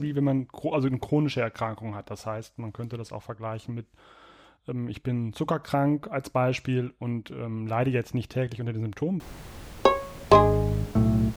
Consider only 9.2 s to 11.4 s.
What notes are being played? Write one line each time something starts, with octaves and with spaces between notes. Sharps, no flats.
C#5
G#1 G#3 D4 G#4
B1 A2 A3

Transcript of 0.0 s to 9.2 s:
wie wenn man also eine chronische Erkrankung hat. Das heißt, man könnte das auch vergleichen mit, ähm, ich bin zuckerkrank als Beispiel und ähm, leide jetzt nicht täglich unter den Symptomen,